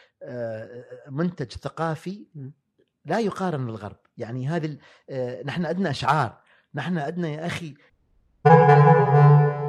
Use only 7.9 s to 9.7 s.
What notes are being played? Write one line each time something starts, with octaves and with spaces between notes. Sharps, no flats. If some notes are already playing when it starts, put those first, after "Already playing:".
D3
E3
D3
E3
C#3
D3